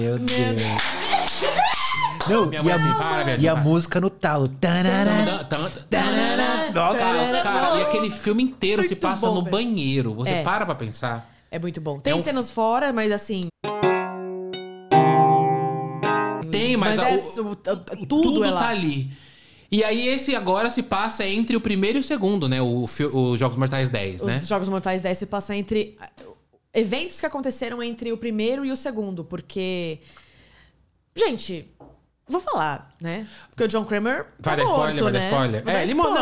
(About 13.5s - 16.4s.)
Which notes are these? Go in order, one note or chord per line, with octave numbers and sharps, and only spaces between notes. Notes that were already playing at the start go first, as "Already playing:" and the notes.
G#3 C6
F#3 E5 F5 G#5
F#5
C3 D#3 E3 G4
G#3 D#4 E5